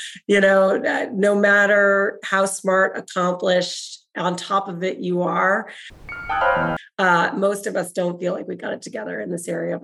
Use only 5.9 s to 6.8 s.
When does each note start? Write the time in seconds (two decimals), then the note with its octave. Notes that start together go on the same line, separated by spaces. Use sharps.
6.09 F6 C#7
6.29 G5 A5 D#6 E6 F#6 G#6
6.41 C5 C#5 D#5 F5 B5 F6
6.56 E2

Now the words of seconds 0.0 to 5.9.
you know, no matter how smart, accomplished, on top of it you are,